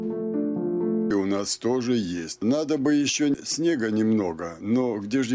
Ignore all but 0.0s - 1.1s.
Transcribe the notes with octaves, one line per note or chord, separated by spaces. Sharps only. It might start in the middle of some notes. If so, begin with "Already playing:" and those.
Already playing: F3 A3
A3
D4
F3
A3